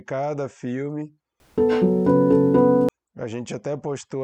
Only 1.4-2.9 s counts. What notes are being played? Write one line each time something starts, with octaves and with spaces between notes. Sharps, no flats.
B3 A4
F#3
C#3 B4
C#3 A4
B3 B4